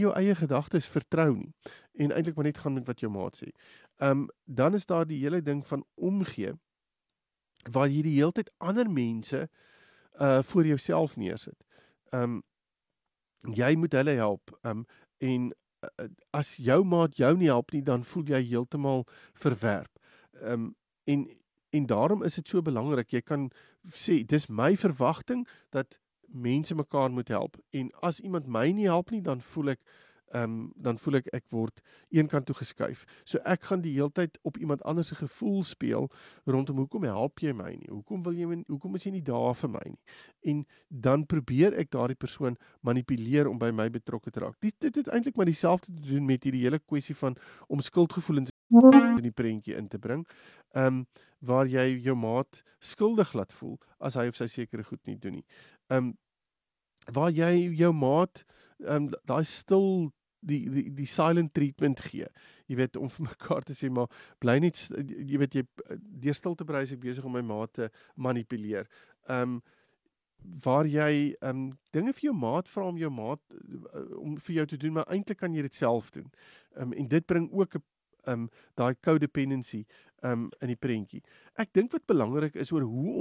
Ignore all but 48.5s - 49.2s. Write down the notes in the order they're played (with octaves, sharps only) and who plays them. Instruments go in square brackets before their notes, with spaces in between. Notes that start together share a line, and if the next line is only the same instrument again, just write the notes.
[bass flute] A#3
C4
[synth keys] A#3 [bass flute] C#4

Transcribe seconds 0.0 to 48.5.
jou eie gedagtes vertrou nie en eintlik maar net gaan met wat jou maat sê. Um dan is daar die hele ding van omgee waar jy die hele tyd ander mense uh voor jouself neersit. Um jy moet hulle help. Um en uh, as jou maat jou nie help nie, dan voel jy heeltemal verwerp. Um en en daarom is dit so belangrik. Jy kan sê dis my verwagting dat mense mekaar moet help en as iemand my nie help nie dan voel ek ehm um, dan voel ek ek word eenkant toe geskuif. So ek gaan die heeltyd op iemand anders se gevoel speel rondom hoekom help jy my nie? Hoekom wil jy my hoekom is jy nie daar vir my nie? En dan probeer ek daardie persoon manipuleer om by my betrokke te raak. Dit dit het eintlik maar dieselfde te doen met hierdie hele kwessie van om skuldgevoelens